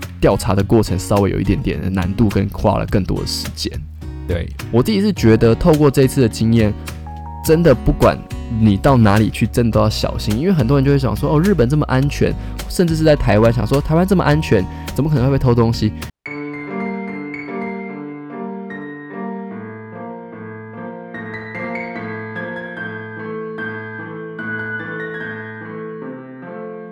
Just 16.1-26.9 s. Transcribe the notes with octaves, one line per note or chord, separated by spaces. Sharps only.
D3 C#7
C7
G3 A#3
C7
D3 C7
C#7
G3 A#3
C7
D3
G3 A#3
D3 A#6
G3 A#3
A2
F3 A#3
A2
F3 A#3
A2 A#6
B6
F3 A#3 C7
C#7
A2 B6
F3 A#3 G#6
G#6
A2 G6
E3 A3
A2 G6
E3 A3
A2 F#6
F#6
E3 A3 A6
A#6
G#6
A2 G6
E3 A3
C3
F3 A3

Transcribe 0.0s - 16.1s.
调查的过程稍微有一点点的难度，跟花了更多的时间。对，我自己是觉得，透过这次的经验，真的不管你到哪里去，真的都要小心，因为很多人就会想说，哦，日本这么安全，甚至是在台湾想说，台湾这么安全，怎么可能会被偷东西？